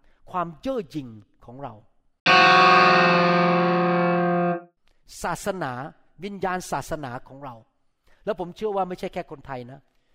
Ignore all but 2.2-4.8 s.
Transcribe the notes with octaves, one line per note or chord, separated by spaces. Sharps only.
F3 F#4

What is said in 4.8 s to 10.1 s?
ศาสนาวิญญาณศาสนาของเราแล้วผมเชื่อว่าไม่ใช่แค่คนไทยนะ